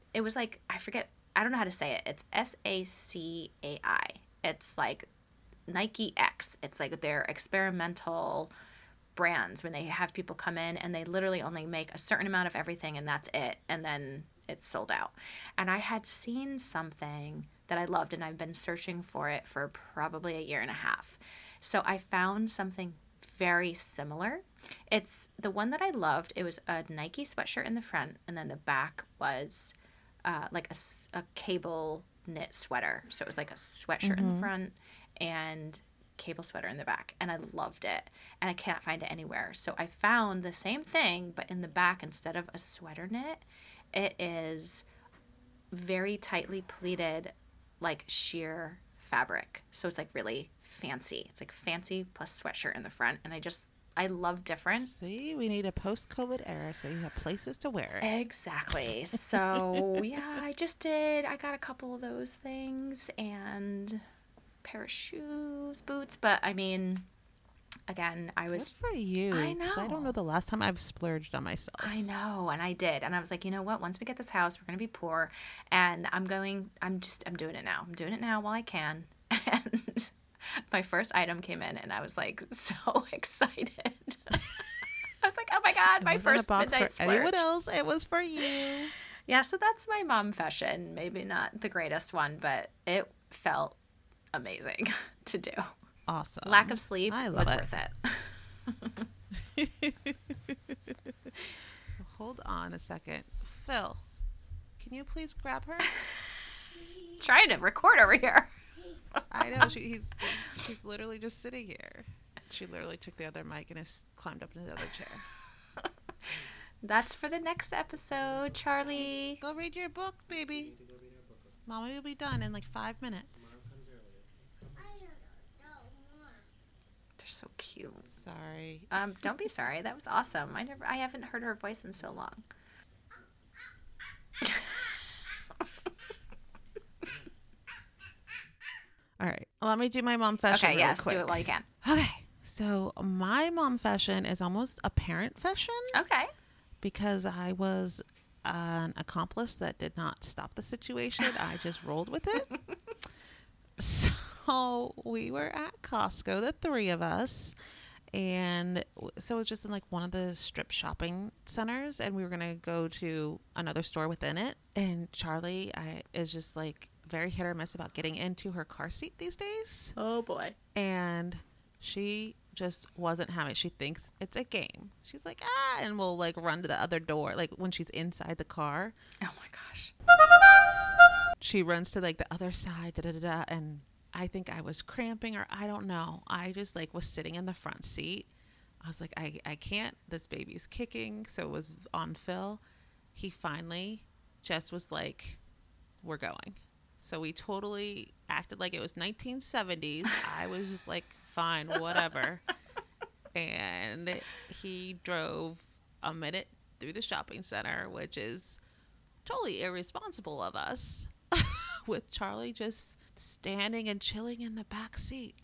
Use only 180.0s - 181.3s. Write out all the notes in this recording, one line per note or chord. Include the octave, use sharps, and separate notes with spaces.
F5
D#5
F5
G5
F5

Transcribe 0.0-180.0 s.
It was like I forget. I don't know how to say it. It's S A C A I. It's like Nike X. It's like their experimental brands when they have people come in and they literally only make a certain amount of everything and that's it and then it's sold out. And I had seen something that I loved and I've been searching for it for probably a year and a half. So I found something very similar. It's the one that I loved. It was a Nike sweatshirt in the front and then the back was uh, like a cable knit sweater. So it was like a sweatshirt in the front and cable sweater in the back. And I loved it. And I can't find it anywhere. So I found the same thing, but in the back, instead of a sweater knit, it is very tightly pleated, like sheer fabric. So it's like really fancy. It's like fancy plus sweatshirt in the front. And I just, I love different. See, we need a post-COVID era so you have places to wear it. Exactly. So yeah, I just did. I got a couple of those things and pair of shoes, boots. But I mean, again, I Good was for you. I 'cause I don't know. know the last time I've splurged on myself. I know, and I did. And I was like, you know what? Once we get this house, we're going to be poor. And I'm going, I'm just, I'm doing it now. I'm doing it now while I can. And my first item came in, and I was like so excited. I was like, oh my God, my It first box midnight for anyone else. It was for you. Yeah, so that's my mom fashion. Maybe not the greatest one, but it felt amazing to do. Awesome. Lack of sleep I was love worth it. Hold on a second. Phil, can you please grab her? Trying to record over here. I know she, he's he's literally just sitting here. She literally took the other mic and has climbed up into the other chair. That's for the next episode, Charlie. Go read your book, baby. Mommy will be done in like five minutes. So cute. Sorry. Um, don't be sorry. That was awesome. I never, I haven't heard her voice in so long. All right. Let me do my mom fashion. okay, yes, quick. do it while you can. Okay. So my mom fashion is almost a parent fashion Okay. because I was an accomplice that did not stop the situation. I just rolled with it. So we were at Costco, the three of us, and so it was just in like one of the strip shopping centers, and we were gonna go to another store within it. And Charlie I, is just like very hit or miss about getting into her car seat these days Oh boy. and she just wasn't having it. She thinks it's a game. She's like, ah, and will like run to the other door. Like when she's inside the car, Oh my gosh.